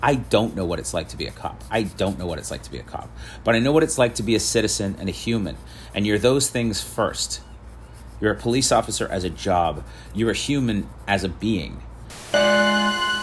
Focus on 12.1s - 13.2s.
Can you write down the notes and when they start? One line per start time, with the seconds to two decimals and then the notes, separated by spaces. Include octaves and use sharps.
12.34 G#3 F4 D5 F#5 C6 F#6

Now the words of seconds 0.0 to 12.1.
I don't know what it's like to be a cop. I don't know what it's like to be a cop. But I know what it's like to be a citizen and a human. And you're those things first. You're a police officer as a job, you're a human as a being.